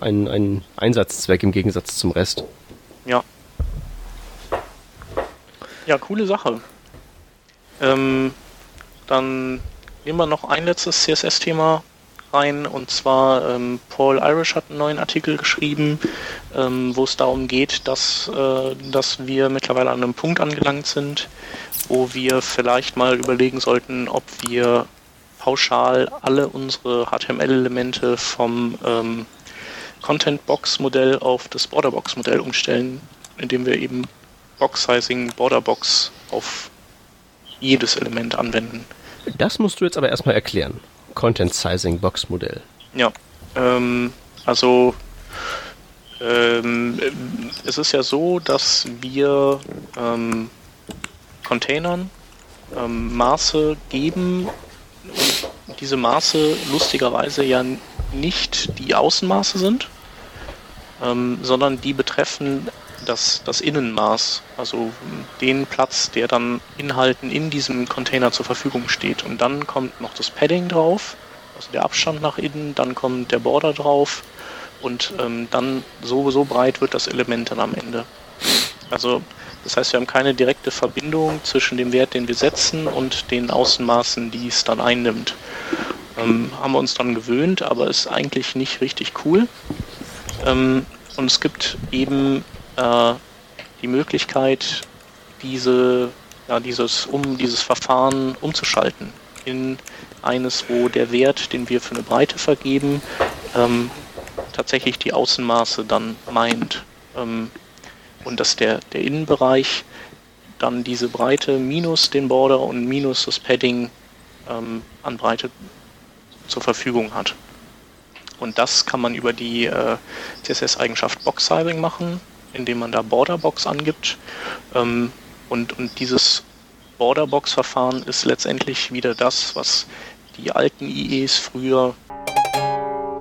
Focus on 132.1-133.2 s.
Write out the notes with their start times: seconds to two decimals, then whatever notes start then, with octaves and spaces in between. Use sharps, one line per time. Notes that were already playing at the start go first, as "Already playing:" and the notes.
Already playing: C#3 G3
132.27 G5
132.36 G#5
132.45 G5
132.53 C#3 G3 G#5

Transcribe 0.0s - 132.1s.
einen, einen Einsatzzweck im Gegensatz zum Rest. Ja. Ja, coole Sache. Ähm, dann nehmen wir noch ein letztes CSS-Thema rein und zwar ähm, Paul Irish hat einen neuen Artikel geschrieben, ähm, wo es darum geht, dass, äh, dass wir mittlerweile an einem Punkt angelangt sind, wo wir vielleicht mal überlegen sollten, ob wir pauschal alle unsere HTML-Elemente vom ähm, Content-Box-Modell auf das Border-Box-Modell umstellen, indem wir eben Box-Sizing, Border-Box auf jedes Element anwenden. Das musst du jetzt aber erstmal erklären. Content Sizing Box Modell. Ja. Ähm, Also ähm, es ist ja so, dass wir ähm, Containern ähm, Maße geben und diese Maße lustigerweise ja nicht die Außenmaße sind, ähm, sondern die betreffen das, das Innenmaß, also den Platz, der dann Inhalten in diesem Container zur Verfügung steht. Und dann kommt noch das Padding drauf, also der Abstand nach innen, dann kommt der Border drauf und ähm, dann so, breit wird das Element dann am Ende. Also das heißt, wir haben keine direkte Verbindung zwischen dem Wert, den wir setzen und den Außenmaßen, die es dann einnimmt. Ähm, haben wir uns dann gewöhnt, aber ist eigentlich nicht richtig cool. Ähm, und es gibt eben äh, die Möglichkeit, diese, ja, dieses, um dieses Verfahren umzuschalten in eines, wo der Wert, den wir für eine Breite vergeben, ähm, tatsächlich die Außenmaße dann meint. Ähm, und dass der, der Innenbereich dann diese Breite minus den Border und minus das Padding ähm, an Breite zur Verfügung hat. Und das kann man über die äh, CSS-Eigenschaft Box Sizing machen, indem man da Border Box angibt. Ähm, und, und dieses Border Box Verfahren ist letztendlich wieder das, was die alten IEs früher